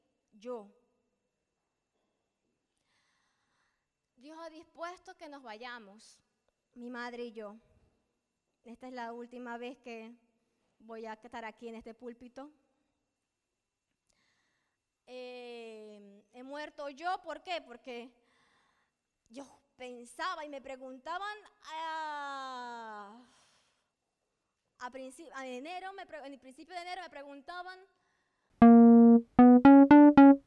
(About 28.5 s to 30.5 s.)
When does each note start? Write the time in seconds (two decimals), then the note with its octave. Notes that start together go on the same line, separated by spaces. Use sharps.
28.62 A#3
29.39 B3
29.65 C#4
29.91 D4
30.17 C#4